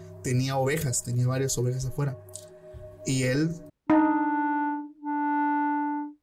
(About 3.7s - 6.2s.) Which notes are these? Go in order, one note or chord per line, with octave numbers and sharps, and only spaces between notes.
D4 D#4
D4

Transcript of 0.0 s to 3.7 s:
tenía ovejas, tenía varias ovejas afuera. Y él